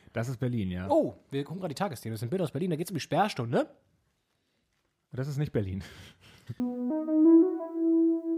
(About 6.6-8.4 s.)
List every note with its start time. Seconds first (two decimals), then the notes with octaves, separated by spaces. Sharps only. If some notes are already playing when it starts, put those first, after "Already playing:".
Already playing: B3
6.90 D#4
7.07 D#4
7.25 E4
7.42 F#4
7.60 E4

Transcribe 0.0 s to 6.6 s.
Das ist Berlin, ja. Oh, wir gucken gerade die Tagesthemen. Das sind Bilder aus Berlin. Da geht es um die Sperrstunde. Das ist nicht Berlin.